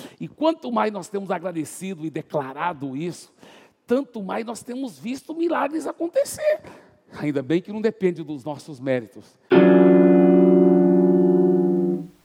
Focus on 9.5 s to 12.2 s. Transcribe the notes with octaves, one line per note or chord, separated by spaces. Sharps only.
E3 F#3 C#4 D4 F4 F#4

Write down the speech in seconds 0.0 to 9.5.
E quanto mais nós temos agradecido e declarado isso, tanto mais nós temos visto milagres acontecer. Ainda bem que não depende dos nossos méritos,